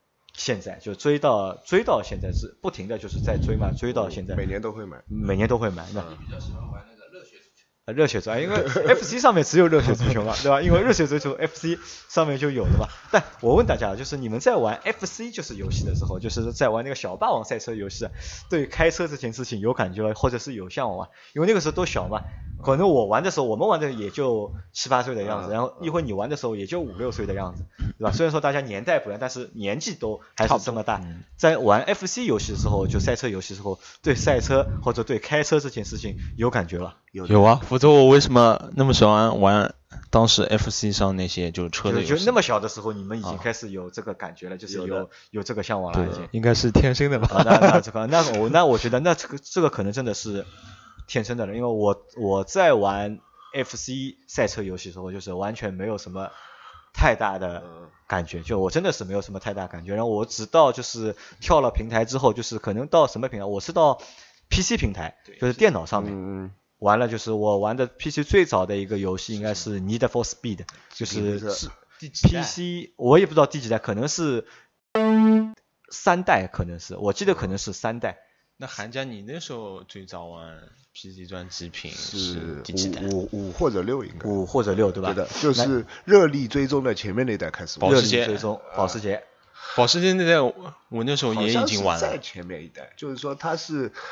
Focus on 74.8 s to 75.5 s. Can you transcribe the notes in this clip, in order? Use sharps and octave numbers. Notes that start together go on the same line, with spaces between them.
A3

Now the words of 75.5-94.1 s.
三代，可能是我记得可能是三代。那韩家，你那时候最早玩 PC 端极品是第几代？五五五或者六应该。五或者六，对吧？对的，就是热力追踪的前面那一代开始。热保时捷力追踪，保时捷。保时捷那代我我那时候也已经玩了，在前面一代，就是说它是，